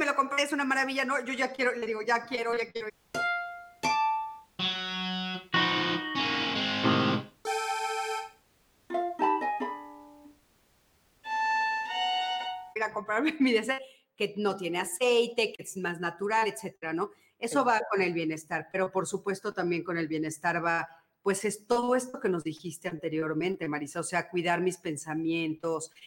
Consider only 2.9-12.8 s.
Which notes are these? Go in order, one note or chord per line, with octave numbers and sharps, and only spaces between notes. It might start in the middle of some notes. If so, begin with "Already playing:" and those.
F5
A5 D6
F#3
F3 D#4 F#4 B4
A#3 C#4
G#3 C4
A2 C3 D#3
A4 G5 D#7
F4 F5
D#4 G4 A5 B5
D#5 G#5
D4 G#4 B5
A5
F#5 A#5